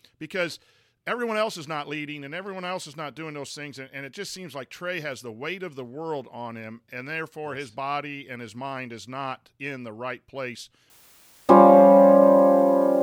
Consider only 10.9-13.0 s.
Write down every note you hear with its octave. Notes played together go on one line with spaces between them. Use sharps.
F3 G3 C#4 F4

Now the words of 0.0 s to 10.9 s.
because everyone else is not leading and everyone else is not doing those things and, and, it just seems like trey has the weight of the world on him and therefore his body and his mind is not in the right place